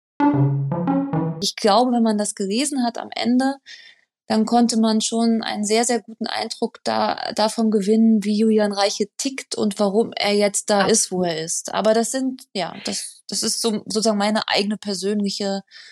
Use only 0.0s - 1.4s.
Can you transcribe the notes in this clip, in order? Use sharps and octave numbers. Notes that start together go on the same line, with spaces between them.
D4
C#3
F3
C#4
E3